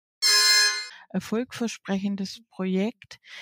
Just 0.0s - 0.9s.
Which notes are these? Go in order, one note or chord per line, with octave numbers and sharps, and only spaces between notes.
F4 G#4 B4 G#5 C6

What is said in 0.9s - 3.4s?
erfolgversprechendes Projekt,